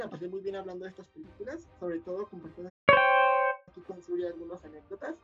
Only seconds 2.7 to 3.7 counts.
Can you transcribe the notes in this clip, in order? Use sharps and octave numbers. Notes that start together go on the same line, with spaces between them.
C5 C#5 G5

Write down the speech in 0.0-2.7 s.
la pasé muy bien hablando de estas películas, sobre todo compartiendo